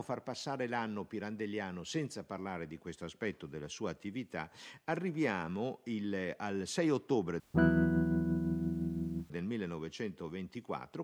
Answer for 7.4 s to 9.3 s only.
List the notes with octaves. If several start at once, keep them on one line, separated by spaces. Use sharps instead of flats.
D#2 E3 F#3 B3 E4 F#6